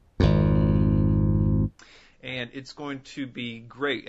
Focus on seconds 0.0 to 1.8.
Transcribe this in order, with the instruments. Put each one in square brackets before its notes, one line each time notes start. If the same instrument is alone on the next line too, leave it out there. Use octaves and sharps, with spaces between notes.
[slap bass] G#1 F2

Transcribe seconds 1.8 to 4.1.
And it's going to be great.